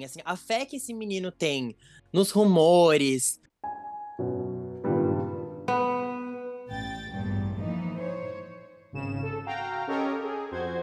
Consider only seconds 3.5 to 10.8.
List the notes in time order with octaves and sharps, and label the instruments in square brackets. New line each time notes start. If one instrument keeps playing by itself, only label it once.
[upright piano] G#5
F#2 B2
C#2 G2 A#2 D#3 G3 B3
[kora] B3
[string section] A1 G5 A6
A1 E2 G2 A#2
E3 F3 A#3 D#4
C5 C#5
[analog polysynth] G#1 C#3 E7
A4
F#4 F5 G5 A#5
C#4 G4 A4 A#4 C#5 D#5
G#4 A4
F2 F#4 C5 G#6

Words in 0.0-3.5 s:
Assim, a fé que esse menino tem nos rumores.